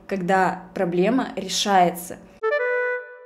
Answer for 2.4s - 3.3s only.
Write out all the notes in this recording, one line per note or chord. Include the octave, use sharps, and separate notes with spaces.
A4
D5
B4